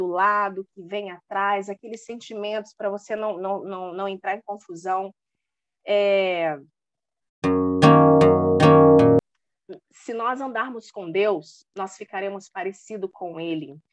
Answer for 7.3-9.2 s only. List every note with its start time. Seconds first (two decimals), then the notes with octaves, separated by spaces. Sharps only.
7.44 F#2
7.82 D#3 A#3 C#4
8.21 F#2
8.60 D#3 A#3 C#4
8.99 A#2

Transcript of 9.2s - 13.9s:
se nós andarmos com Deus, nós ficaremos parecidos com Ele.